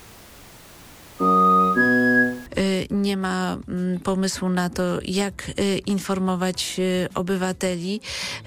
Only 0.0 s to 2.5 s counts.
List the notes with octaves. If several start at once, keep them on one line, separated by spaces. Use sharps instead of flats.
F#2 D#6
B2 G#6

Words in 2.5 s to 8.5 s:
nie ma pomysłu na to, jak informować obywateli